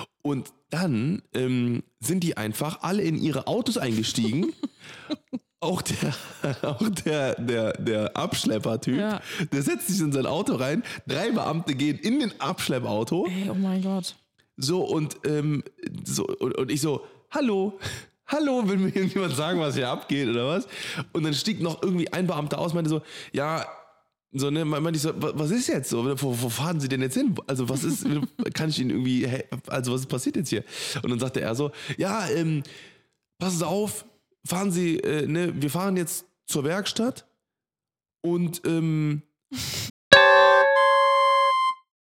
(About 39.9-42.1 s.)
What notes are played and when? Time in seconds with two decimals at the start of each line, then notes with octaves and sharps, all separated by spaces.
40.13 G4 C5 C#5 A5
40.76 C6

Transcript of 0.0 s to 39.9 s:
Und dann ähm, sind die einfach alle in ihre Autos eingestiegen. Auch der, auch der, der, der Abschlepper-Typ, Ja. der setzt sich in sein Auto rein. Drei Beamte gehen in den Abschleppauto. Ey, oh mein Gott. So und, ähm, so, und, und ich so, hallo, hallo, will mir irgendjemand sagen, was hier abgeht oder was? Und dann stieg noch irgendwie ein Beamter aus, meinte so, ja, so, ne, meinte ich so, wa- was ist jetzt so? Wo, wo fahren Sie denn jetzt hin? Also, was ist, kann ich Ihnen irgendwie, hä- also, was passiert jetzt hier? Und dann sagte er so, ja, ähm, passen Sie auf, fahren Sie, äh, ne, wir fahren jetzt zur Werkstatt und, ähm,